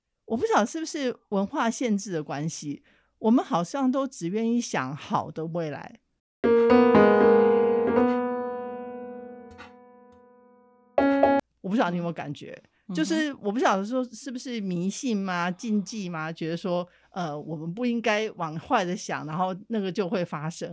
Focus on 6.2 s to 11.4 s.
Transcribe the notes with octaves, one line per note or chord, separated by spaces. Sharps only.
A#3
B3
G#3
A#3
A#3
B3
C#4
C#4